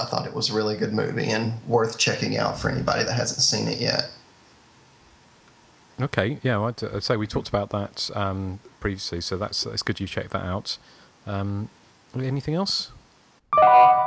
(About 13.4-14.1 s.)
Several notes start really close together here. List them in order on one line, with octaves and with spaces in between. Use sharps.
D6 D#5 F#5 B5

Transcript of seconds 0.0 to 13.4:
I thought it was a really good movie and worth checking out for anybody that hasn't seen it yet. Okay, yeah, I'd, I'd say we talked about that um, previously, so that's it's good you checked that out. Um, anything else?